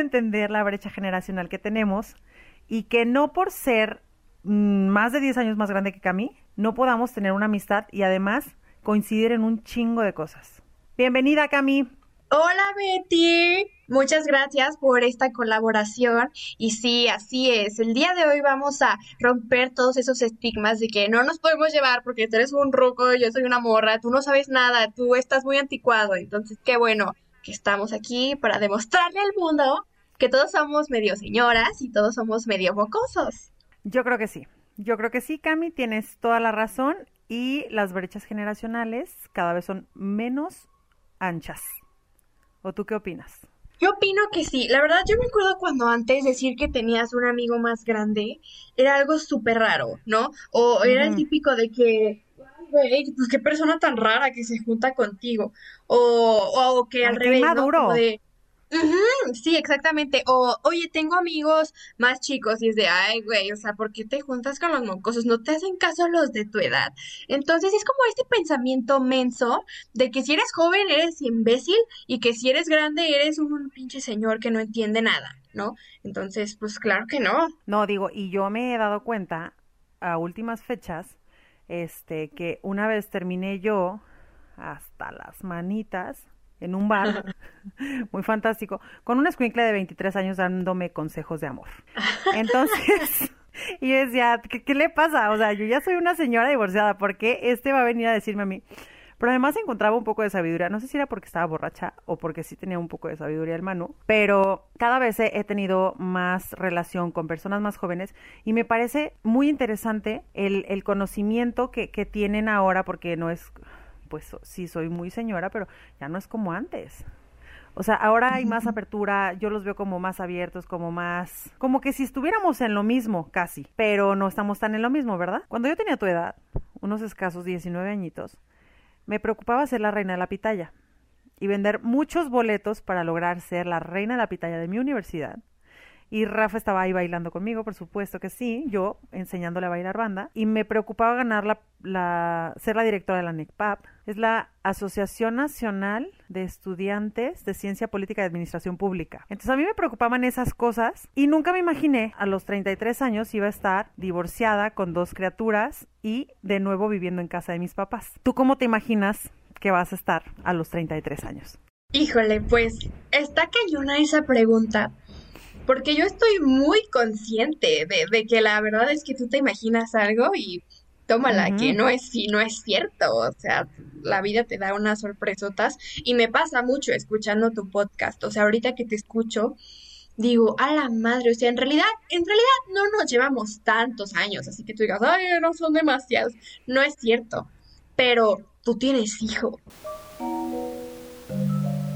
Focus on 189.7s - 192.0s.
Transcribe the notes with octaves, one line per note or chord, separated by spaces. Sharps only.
D#5 D6
B3 E4 C#5 F#5 A#5
B4 C#5
D3 G3 C5 D#5
E6
C#5 D5 F5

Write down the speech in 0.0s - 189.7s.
entender la brecha generacional que tenemos y que no por ser mm, más de 10 años más grande que Cami, no podamos tener una amistad y además coincidir en un chingo de cosas. Bienvenida, Cami. Hola Betty, muchas gracias por esta colaboración y sí, así es. El día de hoy vamos a romper todos esos estigmas de que no nos podemos llevar porque tú eres un ruco, yo soy una morra, tú no sabes nada, tú estás muy anticuado. Entonces, qué bueno que estamos aquí para demostrarle al mundo que todos somos medio señoras y todos somos medio bocosos. Yo creo que sí. Yo creo que sí, Cami, tienes toda la razón y las brechas generacionales cada vez son menos anchas. ¿O tú qué opinas? Yo opino que sí. La verdad, yo me acuerdo cuando antes decir que tenías un amigo más grande era algo súper raro, ¿no? O era el típico de que, güey, pues qué persona tan rara que se junta contigo. O, o que al revés, ¿no? de, sí, exactamente. O, oye, tengo amigos más chicos y es de, ay, güey, o sea, ¿por qué te juntas con los mocosos? No te hacen caso los de tu edad. Entonces es como este pensamiento menso de que si eres joven eres imbécil y que si eres grande eres un pinche señor que no entiende nada, ¿no? Entonces, pues claro que no. No, digo, y yo me he dado cuenta a últimas fechas, este, que una vez terminé yo hasta las manitas en un bar, muy fantástico, con un escuincle de 23 años dándome consejos de amor. Entonces, y decía, ¿qué, ¿qué, le pasa? O sea, yo ya soy una señora divorciada, ¿por qué este va a venir a decirme a mí? Pero además encontraba un poco de sabiduría, no sé si era porque estaba borracha o porque sí tenía un poco de sabiduría el mano, pero cada vez he tenido más relación con personas más jóvenes y me parece muy interesante el, el conocimiento que, que tienen ahora, porque no es pues sí soy muy señora, pero ya no es como antes. O sea, ahora hay más apertura, yo los veo como más abiertos, como más, como que si estuviéramos en lo mismo, casi, pero no estamos tan en lo mismo, ¿verdad? Cuando yo tenía tu edad, unos escasos 19 añitos, me preocupaba ser la reina de la pitaya y vender muchos boletos para lograr ser la reina de la pitaya de mi universidad y Rafa estaba ahí bailando conmigo, por supuesto que sí, yo enseñándole a bailar banda. Y me preocupaba ganar la, la ser la directora de la NECPAP. Es la Asociación Nacional de Estudiantes de Ciencia Política y Administración Pública. Entonces a mí me preocupaban esas cosas y nunca me imaginé a los 33 años iba a estar divorciada con dos criaturas y de nuevo viviendo en casa de mis papás. ¿Tú cómo te imaginas que vas a estar a los 33 años? Híjole, pues está cañona esa pregunta, porque yo estoy muy consciente de, que la verdad es que tú te imaginas algo y tómala, que no es, no es cierto, o sea, la vida te da unas sorpresotas y me pasa mucho escuchando tu podcast, o sea, ahorita que te escucho, digo, a la madre, o sea, en realidad, en realidad no nos llevamos tantos años, así que tú digas, ay, no son demasiados, no es cierto, pero tú tienes hijo,